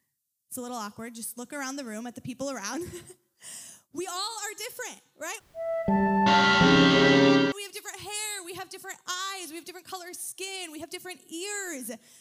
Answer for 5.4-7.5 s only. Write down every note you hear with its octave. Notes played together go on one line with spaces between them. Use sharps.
E5
G3 A5
G4 F5
C#3 F3 C4 D#4
C#3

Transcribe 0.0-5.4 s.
it's a little awkward. Just look around the room at the people around. we all are different, right?